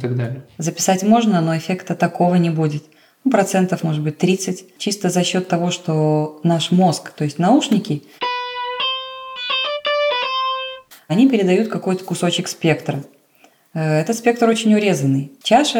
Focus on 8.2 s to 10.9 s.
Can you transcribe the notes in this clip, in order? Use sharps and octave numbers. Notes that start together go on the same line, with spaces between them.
B4
C5
B4
C5
D5
D5
B4
C5